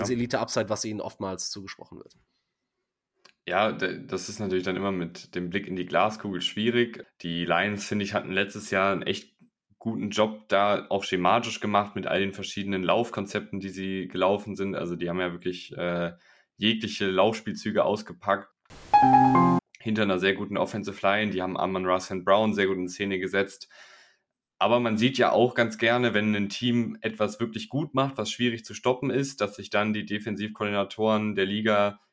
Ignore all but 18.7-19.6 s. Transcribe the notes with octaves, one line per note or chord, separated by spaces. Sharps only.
G#5
C3 G5
G#5
C3
G#5
F3 C6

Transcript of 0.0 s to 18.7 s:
diese Elite-Upside, was ihnen oftmals zugesprochen wird. Ja, das ist natürlich dann immer mit dem Blick in die Glaskugel schwierig. Die Lions, finde ich, hatten letztes Jahr einen echt guten Job da auch schematisch gemacht mit all den verschiedenen Laufkonzepten, die sie gelaufen sind. Also die haben ja wirklich äh, jegliche Laufspielzüge ausgepackt